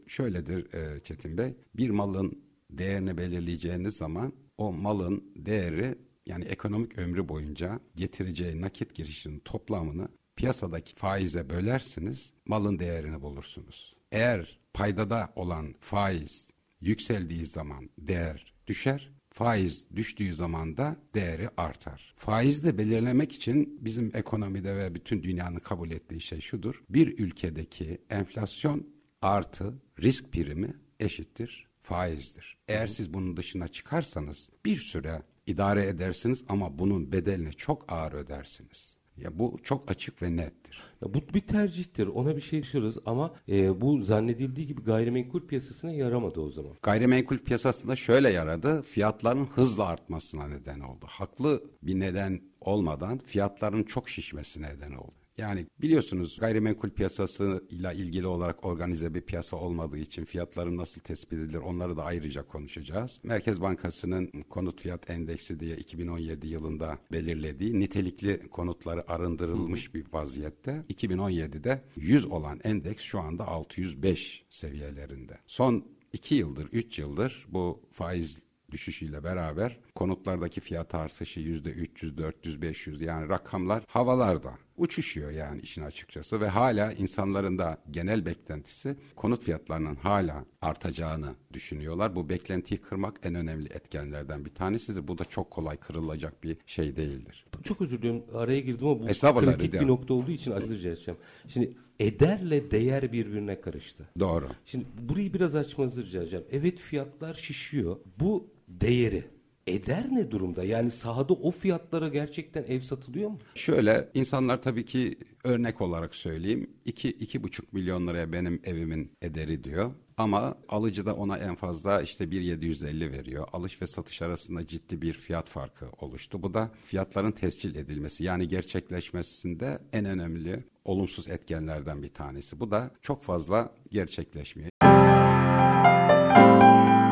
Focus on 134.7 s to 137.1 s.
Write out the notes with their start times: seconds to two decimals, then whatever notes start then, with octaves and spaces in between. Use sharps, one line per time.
134.81 F2 C3 G3 G5
135.07 G5
135.59 G5
135.72 G5
135.84 F5
136.09 D5
136.30 G5
136.35 A2 G3 C4 F5
136.61 G5
136.87 G5